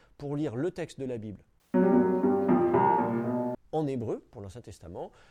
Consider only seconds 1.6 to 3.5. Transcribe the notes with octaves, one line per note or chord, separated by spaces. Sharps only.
F#3
G3
F#2 F#3
G2 G3
F2 F3
C2 C3
A#2
B2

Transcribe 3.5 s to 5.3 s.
en hébreu, pour l'Ancien Testament,